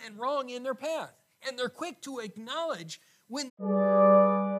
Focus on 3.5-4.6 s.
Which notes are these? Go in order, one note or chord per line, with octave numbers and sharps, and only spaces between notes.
G3 G#4 B4 D5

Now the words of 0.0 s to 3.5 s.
and wrong in their path. And they're quick to acknowledge when